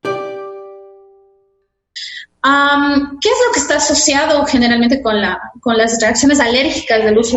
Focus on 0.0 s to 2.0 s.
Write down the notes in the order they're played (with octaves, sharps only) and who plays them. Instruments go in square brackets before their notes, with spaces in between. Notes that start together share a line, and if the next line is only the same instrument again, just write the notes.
[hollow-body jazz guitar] G4 D5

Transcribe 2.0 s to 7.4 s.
¿Qué es lo que está asociado generalmente con, la, con las reacciones alérgicas del uso